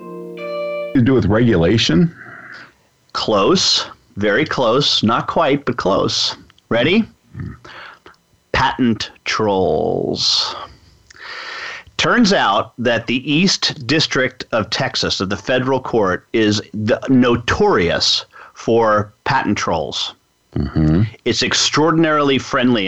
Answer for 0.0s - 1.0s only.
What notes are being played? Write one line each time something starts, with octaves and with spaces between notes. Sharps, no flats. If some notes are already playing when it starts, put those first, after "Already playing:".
Already playing: F3 A#3 D#4 C5
D5